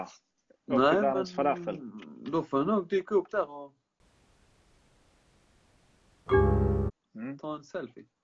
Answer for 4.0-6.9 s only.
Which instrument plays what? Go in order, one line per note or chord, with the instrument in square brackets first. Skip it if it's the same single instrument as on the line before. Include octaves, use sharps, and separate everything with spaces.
[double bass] C#2 G2 [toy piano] D4 G4 D6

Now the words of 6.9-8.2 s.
Mm. ta en selfie.